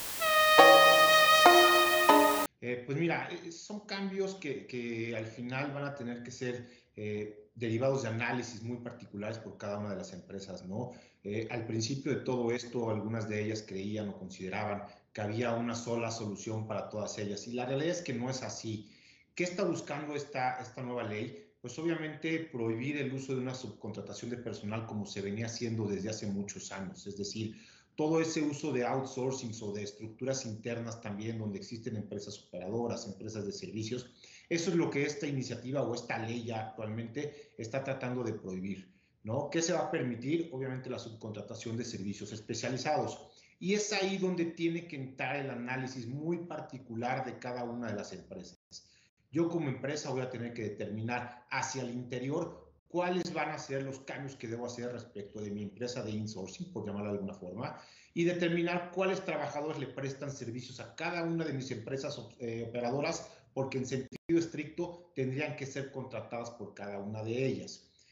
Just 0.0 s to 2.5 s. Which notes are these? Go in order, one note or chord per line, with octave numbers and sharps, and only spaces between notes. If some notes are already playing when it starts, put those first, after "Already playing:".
D#5
E3 C#5 G5
F4
G#3 D4 B5